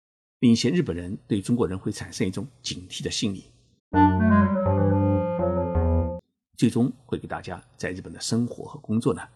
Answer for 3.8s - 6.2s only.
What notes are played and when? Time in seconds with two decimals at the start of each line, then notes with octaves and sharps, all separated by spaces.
3.93 F#2 D4
4.19 A3
4.30 G#3
4.42 G3
4.55 F#3
4.66 G2 F3
4.78 E3
4.91 F3
5.39 F2 F#3
5.57 F3
5.75 E2